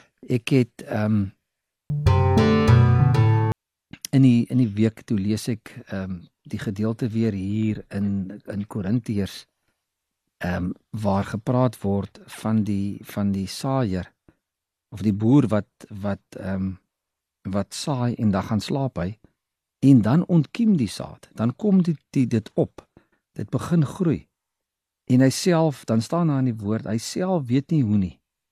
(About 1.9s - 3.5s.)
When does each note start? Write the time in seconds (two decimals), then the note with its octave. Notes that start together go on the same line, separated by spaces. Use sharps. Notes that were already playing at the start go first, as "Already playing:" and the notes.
Already playing: D3
2.06 F#2 C3
2.37 D3 A3
2.68 F#2 B2
3.00 D3
3.14 A2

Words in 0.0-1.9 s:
Ek het ehm um,